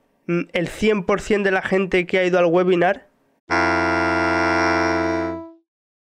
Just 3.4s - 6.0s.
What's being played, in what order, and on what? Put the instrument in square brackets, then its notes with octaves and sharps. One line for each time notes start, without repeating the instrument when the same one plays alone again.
[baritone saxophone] F2 [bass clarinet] E4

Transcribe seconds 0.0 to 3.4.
mm, el 100% de la gente que ha ido al webinar